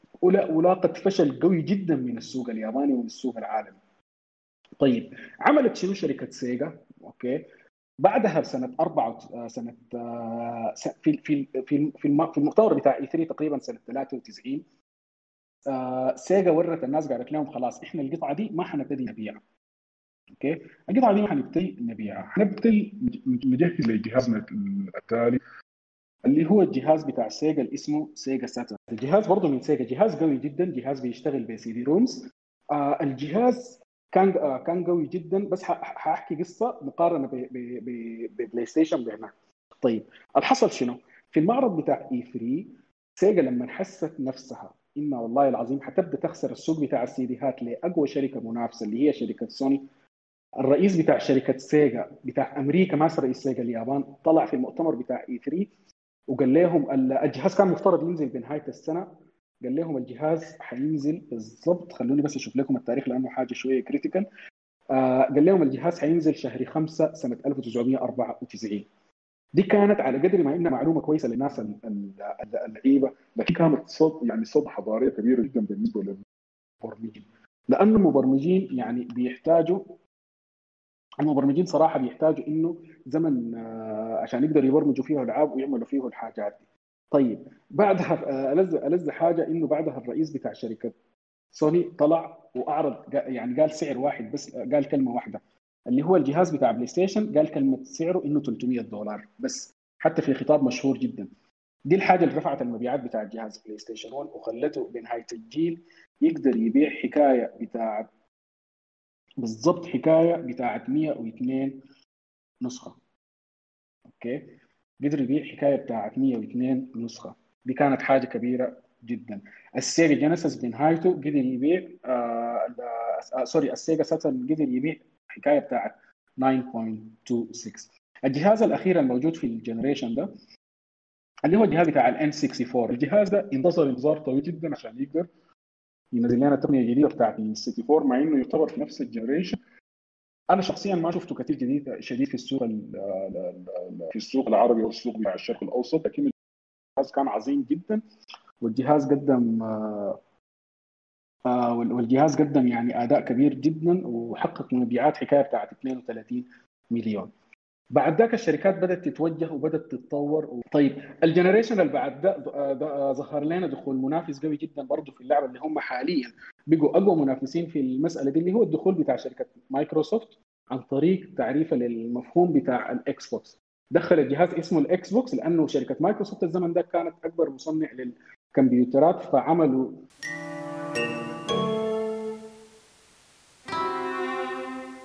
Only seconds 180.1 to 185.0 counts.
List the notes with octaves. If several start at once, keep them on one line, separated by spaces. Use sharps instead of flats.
D3 E3 A#6 B6
A#2 A#6 E7 F7
F#2 D3 A3 A4 F5 G#5 C#6
C4 E4 F#4 G4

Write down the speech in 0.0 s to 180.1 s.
ولاقت فشل قوي جدا من السوق الياباني ومن السوق العالمي. طيب عملت شنو شركة سيجا؟ أوكي؟ بعدها بسنة أربعة سنة في في في في المؤتمر بتاع E 3 تقريبا سنة 93 سيجا ورت الناس قالت لهم خلاص إحنا القطعة دي ما حنبتدي نبيعها. أوكي؟ القطعة دي ما حنبتدي نبيعها. حنبتدي نجهز لجهازنا التالي اللي هو الجهاز بتاع سيجا اللي اسمه سيجا Saturn الجهاز برضه من سيجا جهاز قوي جدا جهاز بيشتغل ب CD ROMs آه الجهاز كان آه كان قوي جدا بس حاحكي قصة مقارنة ببلاي ستيشن بهناك طيب الحصل شنو؟ في المعرض بتاع E 3 سيجا لما حست نفسها انها والله العظيم حتبدأ تخسر السوق بتاع السي ديهات لأقوى شركة منافسة اللي هي شركة سوني. الرئيس بتاع شركة سيجا بتاع أمريكا ما رئيس سيجا اليابان طلع في المؤتمر بتاع E 3 وقال لهم الجهاز كان مفترض ينزل بنهايه السنة. قال لهم الجهاز حينزل بالضبط خلوني بس أشوف لكم التاريخ لأنه حاجة شوية critical آه قال لهم الجهاز حينزل شهر 5 سنة 1994 دي كانت على قدر ما إنها معلومة كويسة للناس اللعيبة لكن كانت صد يعني صدمه حضارية كبيرة جدا بالنسبة للمبرمجين. لأنه المبرمجين يعني بيحتاجوا المبرمجين صراحة بيحتاجوا إنه زمن عشان يقدروا يبرمجوا فيه العاب ويعملوا فيه الحاجات دي. طيب بعدها ألذ ألذ حاجة إنه بعدها الرئيس بتاع شركة سوني طلع وأعرض يعني قال سعر واحد بس قال كلمة واحدة. اللي هو الجهاز بتاع بلاي ستيشن قال كلمة سعره إنه 300 دولار بس حتى في خطاب مشهور جدا. دي الحاجة اللي رفعت المبيعات بتاع جهاز بلاي ستيشن 1 وخلته بنهايه الجيل يقدر يبيع حكاية بتاعت بالضبط حكاية بتاعت 102 نسخة. أوكي؟ قدر يبيع حكاية بتاعت 102 نسخة. دي كانت حاجة كبيرة جدا. السيجا Genesis بنهايته قدر يبيع آه آه sorry السيجا Saturn قدر يبيع حكايه بتاعت 9.26 الجهاز الأخير الموجود في ال generation ده اللي هو الجهاز بتاع ال N 64 الجهاز ده انتظر انتظار طويل جدا عشان يقدر ينزل لنا التقنية الجديدة بتاعت ال 64 مع إنه يعتبر في نفس ال generation. أنا شخصيا ما شفته كثير جديد شديد في السوق في السوق العربي والسوق بتاع الشرق الأوسط لكن الجهاز كان عظيم جدا والجهاز قدم والجهاز قدم يعني أداء كبير جدا وحقق مبيعات حكاية بتاعت 32 مليون. بعد ذاك الشركات بدأت تتوجه وبدأت تتطور طيب ال generation اللي بعد ده, ظهر لنا دخول منافس قوي جدا برضه في اللعبة اللي هم حاليا بقوا أقوى منافسين في المسألة دي اللي هو الدخول بتاع شركة مايكروسوفت عن طريق تعريفها للمفهوم بتاع الإكس بوكس. دخل الجهاز اسمه الإكس بوكس لأنه شركة مايكروسوفت الزمن ده كانت أكبر مصنع للكمبيوترات فعملوا